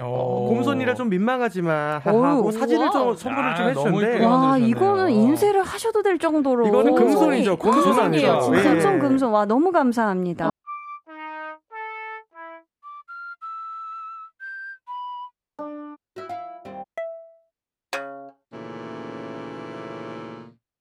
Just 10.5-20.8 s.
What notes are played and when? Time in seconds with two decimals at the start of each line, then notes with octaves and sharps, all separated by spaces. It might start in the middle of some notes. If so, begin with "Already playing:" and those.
10.67 D6
11.08 D#4
11.72 A4
12.34 E4
12.84 D6
13.08 F6
13.42 E6
14.40 G6
14.87 B5
15.59 D4
16.16 E4 F#4
16.29 E4 F5
16.65 D#2 G3 C4
16.98 E5
17.93 C#3
18.52 D#2 A#2 C#3 E3 A3 C#4